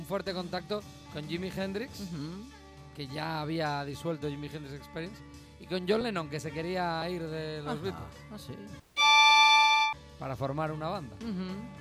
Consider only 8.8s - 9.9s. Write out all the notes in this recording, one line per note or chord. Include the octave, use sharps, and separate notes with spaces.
A5 D6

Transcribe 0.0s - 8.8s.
fuerte contacto con Jimi Hendrix que ya había disuelto Jimi Hendrix Experience, y con John Lennon, que se quería ir de los Ajá. Beatles Ah, sí.